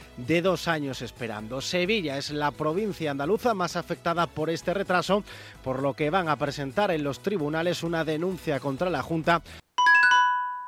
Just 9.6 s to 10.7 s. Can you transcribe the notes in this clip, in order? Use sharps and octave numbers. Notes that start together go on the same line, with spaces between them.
B5
G#6
E7
F#6
B5